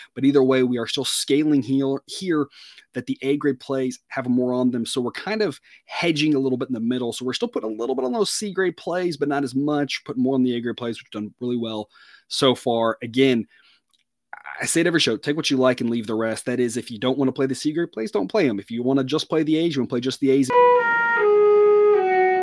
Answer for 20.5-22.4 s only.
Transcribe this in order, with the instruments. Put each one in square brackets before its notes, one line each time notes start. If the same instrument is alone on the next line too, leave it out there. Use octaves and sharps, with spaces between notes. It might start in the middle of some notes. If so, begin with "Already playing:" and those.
Already playing: [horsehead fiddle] B4
A#4
G#4
F#4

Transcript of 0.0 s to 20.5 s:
but either way, we are still scaling here, here that the A grade plays have more on them. So we're kind of hedging a little bit in the middle. So we're still putting a little bit on those C grade plays, but not as much. Put more on the A grade plays, which have done really well so far. Again, I say it every show take what you like and leave the rest. That is, if you don't want to play the C grade plays, don't play them. If you want to just play the A's, you want to play just the A's